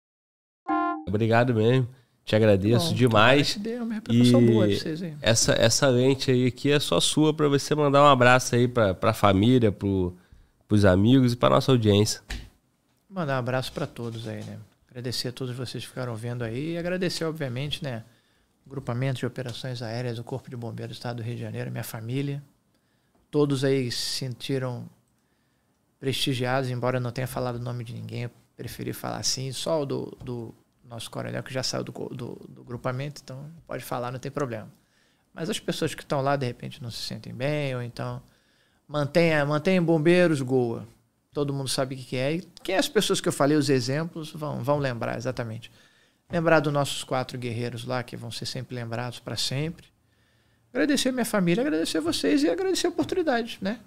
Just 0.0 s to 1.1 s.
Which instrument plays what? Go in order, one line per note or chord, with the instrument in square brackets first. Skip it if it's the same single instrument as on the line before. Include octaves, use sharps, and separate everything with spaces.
[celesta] D#4 G5 [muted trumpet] F4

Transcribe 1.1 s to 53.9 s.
Obrigado mesmo. Te agradeço Bom, demais. dê uma repercussão E boa pra vocês aí. essa, essa lente aí aqui é só sua para você mandar um abraço aí pra, pra família, pro, pros amigos e pra nossa audiência. Mandar um abraço para todos aí, né? Agradecer a todos vocês que ficaram vendo aí e agradecer, obviamente, né? O grupamento de operações aéreas do Corpo de Bombeiros do Estado do Rio de Janeiro, minha família. Todos aí se sentiram prestigiados, embora eu não tenha falado o nome de ninguém, eu preferi falar assim, só o do, do nosso coronel que já saiu do, do, do grupamento, então pode falar, não tem problema. Mas as pessoas que estão lá, de repente, não se sentem bem, ou então mantenha, mantenha bombeiros, Goa. Todo mundo sabe o que que é. E quem é as pessoas que eu falei, os exemplos, vão, vão lembrar exatamente. Lembrar dos nossos quatro guerreiros lá, que vão ser sempre lembrados para sempre. Agradecer a minha família, agradecer a vocês e agradecer a oportunidade, né?